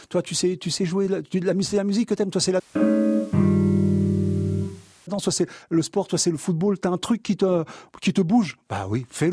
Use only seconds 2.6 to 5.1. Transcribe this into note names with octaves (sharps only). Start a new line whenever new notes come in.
G#3 A3 C#4 D#4
G2 D#3 F3 G3 G#3